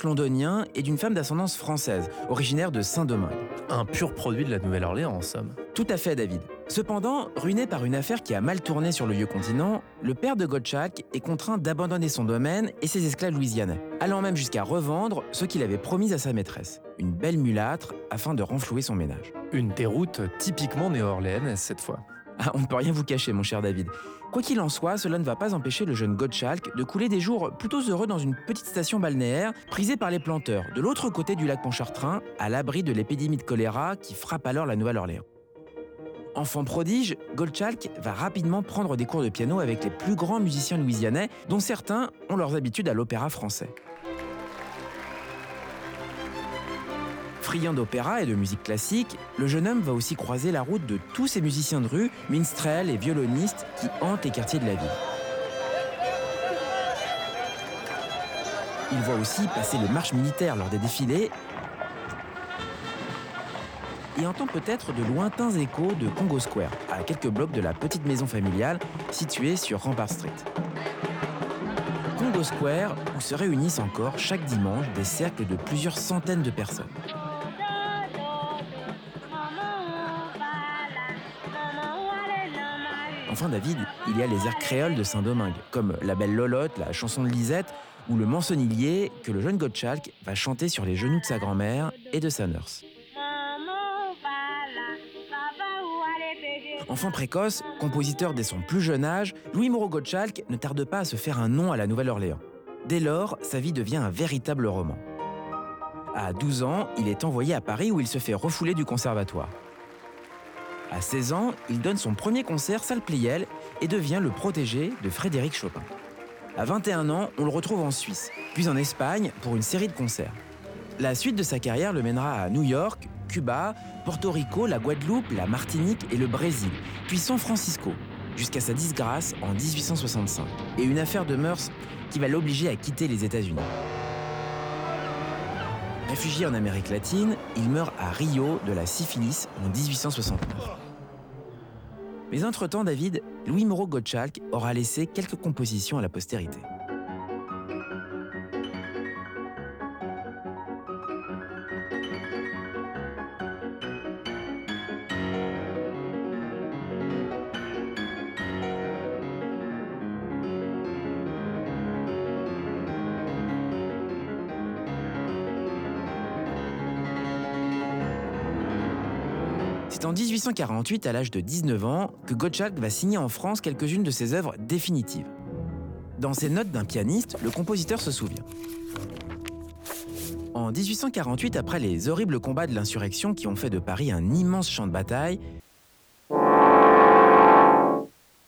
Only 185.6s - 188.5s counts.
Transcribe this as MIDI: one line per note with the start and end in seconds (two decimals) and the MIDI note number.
186.32 188.00 33
186.32 188.00 50
186.32 188.00 53
186.32 188.00 55
186.32 188.00 57
186.32 188.00 61